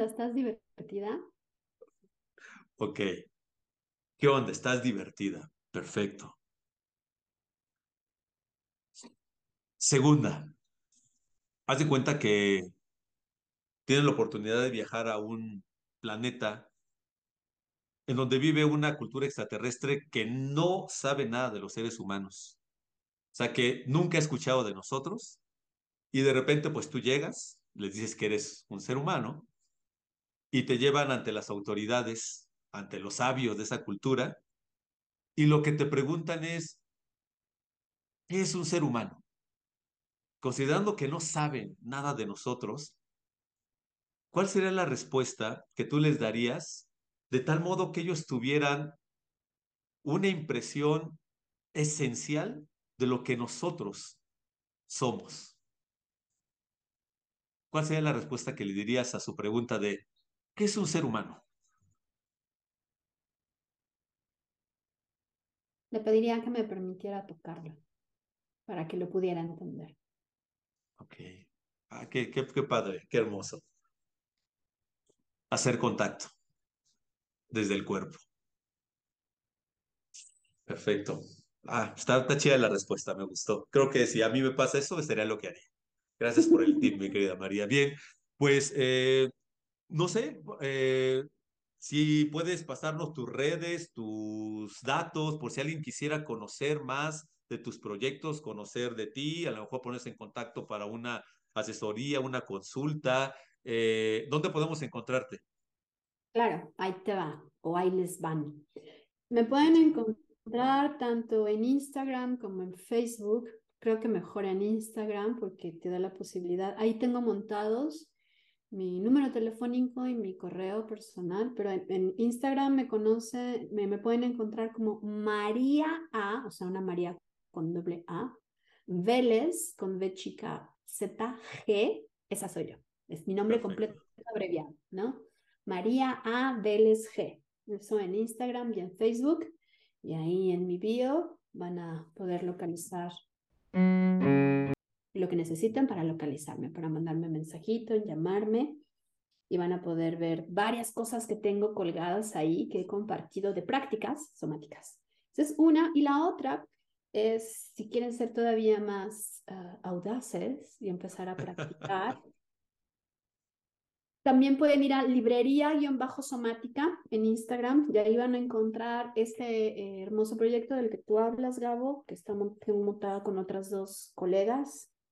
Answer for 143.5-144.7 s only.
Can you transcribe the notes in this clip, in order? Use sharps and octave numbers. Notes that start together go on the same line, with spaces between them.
F#3
C#3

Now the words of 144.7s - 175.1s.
lo que necesiten para localizarme, para mandarme mensajito, llamarme. Y van a poder ver varias cosas que tengo colgadas ahí que he compartido de prácticas somáticas. Esa es una. Y la otra es, si quieren ser todavía más uh, audaces y empezar a practicar, También pueden ir a librería-somática en Instagram y ahí van a encontrar este eh, hermoso proyecto del que tú hablas, Gabo, que está montado con otras dos colegas,